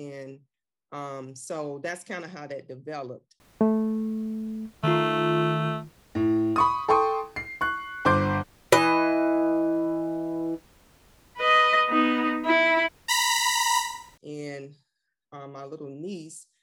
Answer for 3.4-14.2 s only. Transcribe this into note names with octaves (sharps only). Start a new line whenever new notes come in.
A3
D#3 A3 F4
A2
B5 C#6 D#6
A4 G5 C6 C#6 D#6
C7
C#6 F#6
G1 C5 C6 D6 G6
E3 D#5
B4 D#5
B3 D#4
E4
A#5 B5 B6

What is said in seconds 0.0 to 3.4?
And um, so that's kind of how that developed.